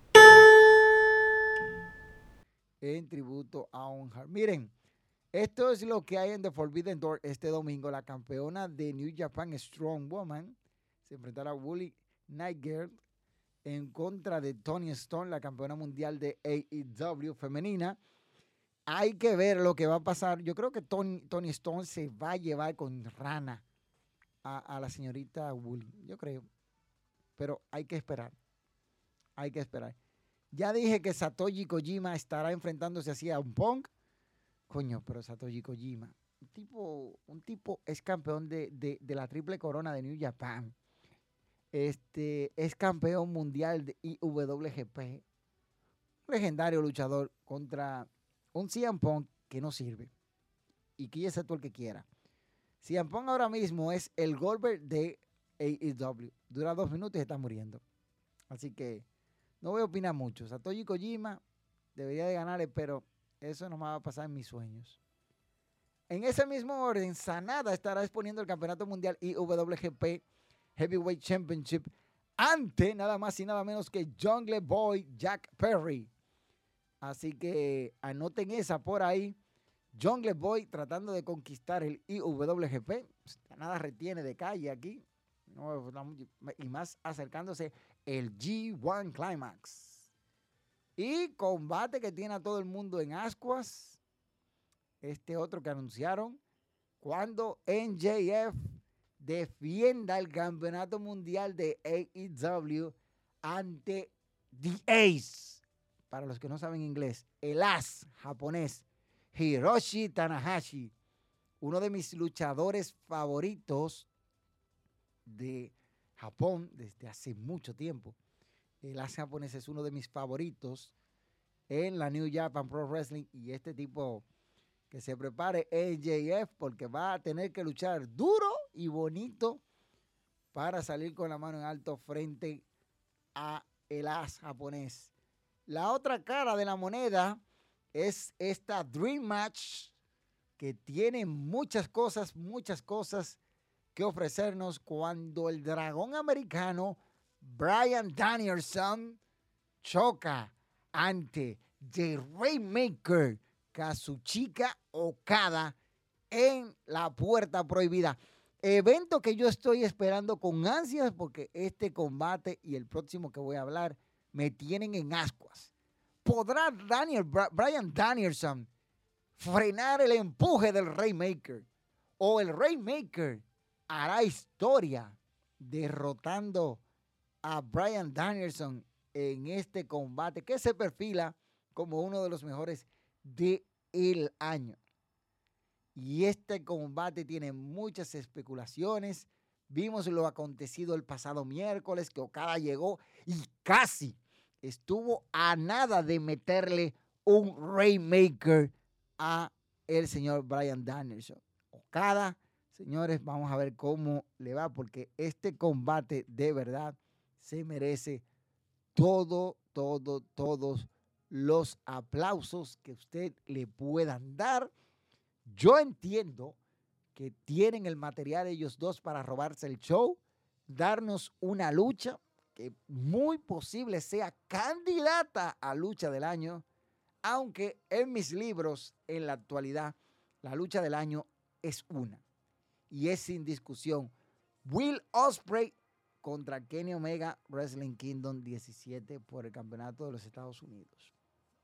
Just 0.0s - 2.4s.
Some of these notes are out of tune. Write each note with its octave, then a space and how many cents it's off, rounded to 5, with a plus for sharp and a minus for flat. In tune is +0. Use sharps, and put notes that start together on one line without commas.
A4 -20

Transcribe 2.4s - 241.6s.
en tributo a Owen Hart. Miren, esto es lo que hay en The Forbidden Door este domingo. La campeona de New Japan Strong Woman se enfrentará a Wooly Night Girl en contra de Tony Stone, la campeona mundial de AEW femenina. Hay que ver lo que va a pasar. Yo creo que Tony, Tony Stone se va a llevar con rana a, la señorita Woolly. Yo creo. Pero hay que esperar. Hay que esperar. Ya dije que Satoshi Kojima estará enfrentándose así a un punk. Coño, pero Satoshi Kojima. Un tipo, un tipo es campeón de, de la triple corona de New Japan este, es campeón mundial de IWGP. Un legendario luchador contra un CM Punk que no sirve. Y que todo el que quiera. CM Punk ahora mismo es el Goldberg de AEW. Dura dos minutos y está muriendo. Así que no voy a opinar mucho. Satoshi Kojima debería de ganarle, pero eso no me va a pasar en mis sueños. En ese mismo orden, Sanada estará exponiendo el campeonato mundial IWGP Heavyweight Championship ante nada más y nada menos que Jungle Boy Jack Perry. Así que anoten esa por ahí. Jungle Boy tratando de conquistar el IWGP. Nada retiene de calle aquí. y más acercándose el G1 Climax. Y combate que tiene a todo el mundo en ascuas. Este otro que anunciaron. Cuando NJF defienda el campeonato mundial de AEW ante The Ace. Para los que no saben inglés, el as japonés Hiroshi Tanahashi, uno de mis luchadores favoritos de Japón desde hace mucho tiempo. El as japonés es uno de mis favoritos en la New Japan Pro Wrestling y este tipo que se prepare AJF porque va a tener que luchar duro y bonito para salir con la mano en alto frente a el as japonés. La otra cara de la moneda es esta Dream Match que tiene muchas cosas, muchas cosas que ofrecernos cuando el dragón americano Brian Danielson choca ante The Rainmaker Kazuchika Okada en la puerta prohibida. Evento que yo estoy esperando con ansias porque este combate y el próximo que voy a hablar me tienen en ascuas. ¿Podrá Daniel, Brian Danielson frenar el empuje del Raymaker? ¿O el Raymaker hará historia derrotando a Brian Danielson en este combate que se perfila como uno de los mejores del el año? Y este combate tiene muchas especulaciones. Vimos lo acontecido el pasado miércoles, que Okada llegó y casi estuvo a nada de meterle un Rainmaker a el señor Brian Danielson. Okada, señores, vamos a ver cómo le va, porque este combate de verdad se merece todo, todo, todos los aplausos que usted le puedan dar. Yo entiendo que tienen el material ellos dos para robarse el show, darnos una lucha que muy posible sea candidata a lucha del año, aunque en mis libros en la actualidad la lucha del año es una y es sin discusión. Will Osprey contra Kenny Omega Wrestling Kingdom 17 por el campeonato de los Estados Unidos.